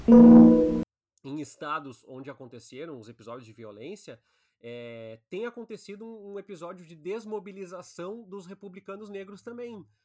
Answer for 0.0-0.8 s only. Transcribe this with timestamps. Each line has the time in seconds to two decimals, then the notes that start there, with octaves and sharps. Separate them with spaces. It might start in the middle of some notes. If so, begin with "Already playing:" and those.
0.08 A#3
0.12 B4
0.16 F3
0.19 D#4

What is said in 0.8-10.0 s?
em estados onde aconteceram os episódios de violência, é, tem acontecido um, um episódio de desmobilização dos republicanos negros também